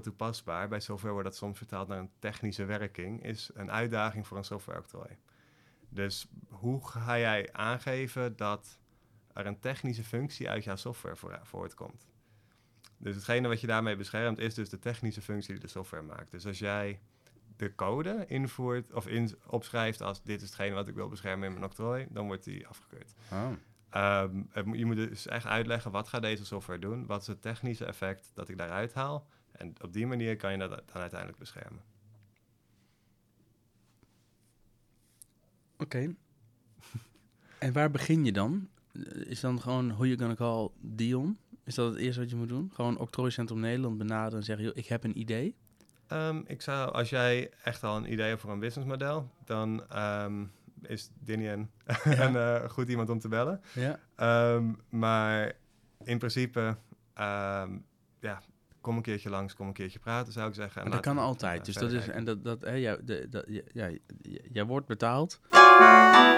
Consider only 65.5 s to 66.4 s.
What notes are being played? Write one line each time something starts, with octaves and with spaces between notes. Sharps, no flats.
F4 F#4 C#5 D5 G#5
A3 F#4
B3 E4 D5 A5 A#5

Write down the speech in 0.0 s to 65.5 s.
toepasbaar, bij software wordt dat soms vertaald naar een technische werking, is een uitdaging voor een softwareoctrooi. Dus hoe ga jij aangeven dat er een technische functie uit jouw software voor- voortkomt? Dus hetgene wat je daarmee beschermt is dus de technische functie die de software maakt. Dus als jij de code invoert of in, opschrijft als dit is hetgene wat ik wil beschermen in mijn octrooi, dan wordt die afgekeurd. Oh. Ehm, het je moet dus echt uitleggen wat gaat deze software doen, wat is het technische effect dat ik daaruit haal. En op die manier kan je dat dan uiteindelijk beschermen. Oké. en waar begin je dan? Is dan gewoon hoe you gonna call Dion? Is dat het eerste wat je moet doen? Gewoon Octrooicentrum Nederland benaderen en zeggen... Joh, ik heb een idee. Ehm, ik zou, als jij echt al een idee hebt voor een businessmodel, dan ehm, is Dinian een eh, goed iemand om te bellen. Ja. Ehm, maar in principe, ja, kom een keertje langs, kom een keertje praten, zou ik zeggen. En Maar dat kan altijd. Dus dat is... En dat... dat hè, ja, de, dat, ja, jij wordt betaald.